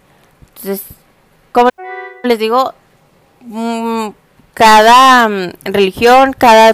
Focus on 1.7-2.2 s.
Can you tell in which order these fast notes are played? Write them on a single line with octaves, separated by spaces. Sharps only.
F#4 B4 G4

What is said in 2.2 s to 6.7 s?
les digo, Mm, cada mm, religión, cada